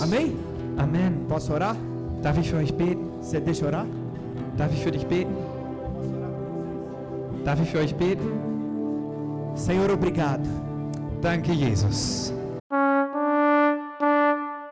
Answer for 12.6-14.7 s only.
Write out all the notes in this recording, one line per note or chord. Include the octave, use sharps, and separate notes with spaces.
C#4
D4
D4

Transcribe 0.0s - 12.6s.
Amém? Amen. Posso orar? Darf ich für euch beten? Você deixa orar? Darf ich für dich beten? Darf ich für euch beten? Senhor, obrigado. Danke, Jesus.